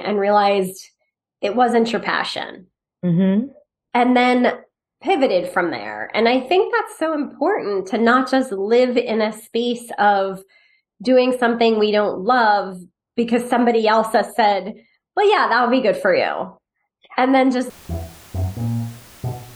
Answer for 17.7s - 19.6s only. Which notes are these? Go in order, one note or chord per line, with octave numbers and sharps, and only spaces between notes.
E2
F#2
A#2
B2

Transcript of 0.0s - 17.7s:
and realized it wasn't your passion. Mm-hmm. And then pivoted from there. And I think that's so important to not just live in a space of doing something we don't love because somebody else has said, well, yeah, that'll be good for you. And then just